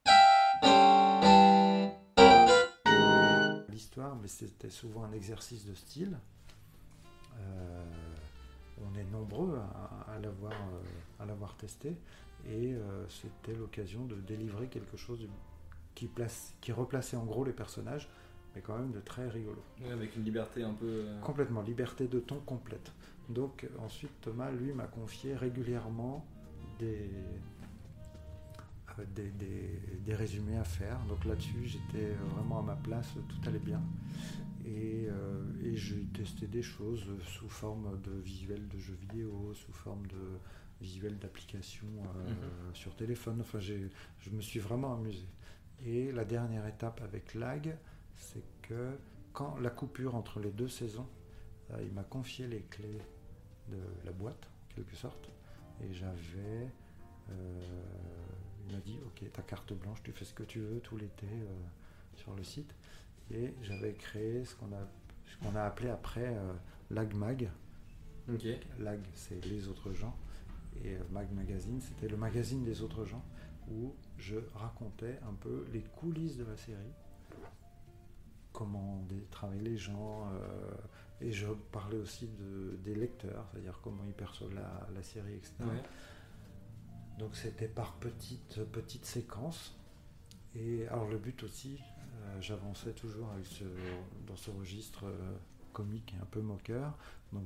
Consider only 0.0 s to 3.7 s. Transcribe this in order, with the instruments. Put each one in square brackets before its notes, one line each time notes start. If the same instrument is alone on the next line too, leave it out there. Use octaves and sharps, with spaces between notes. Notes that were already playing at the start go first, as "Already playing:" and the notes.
[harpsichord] E5 F5 G5 G#5
D3 G3 C#4 G4 C5
E3 G3 D4 A5
C2 F#3 E4 G4 A#4 G5
A#1 G5
F4 B4 F5
[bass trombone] A1 [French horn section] C3 D#3 G#3 [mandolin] A#5 [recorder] F#6